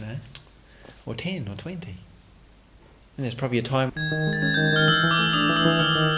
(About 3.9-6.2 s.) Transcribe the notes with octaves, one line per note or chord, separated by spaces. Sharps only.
D#3 G#6
D#3
G#3
A6
C#4 G#6
D#3 G6
G#6
D#3 F6
E3 E6
E3
D6
A3
D4 D#6
E3
E6
E3
D#3 F6
D#3